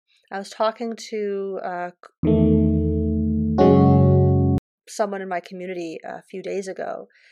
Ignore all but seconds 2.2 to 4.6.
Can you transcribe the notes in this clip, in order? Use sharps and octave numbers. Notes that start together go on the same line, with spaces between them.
E2 D#3 A3
F#2 C#3 G#3 C#4 F#4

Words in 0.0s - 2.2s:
I was talking to uh,